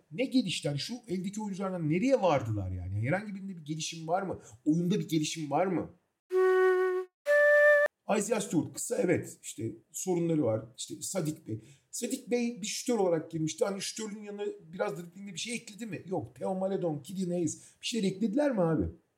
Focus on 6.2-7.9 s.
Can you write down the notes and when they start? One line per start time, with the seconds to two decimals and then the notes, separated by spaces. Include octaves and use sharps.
6.32 F#4
7.27 D5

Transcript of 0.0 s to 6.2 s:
Ne gelişti? Hani şu eldeki oyunculardan nereye vardılar yani? Herhangi birinde bir gelişim var mı? Oyunda bir gelişim var mı?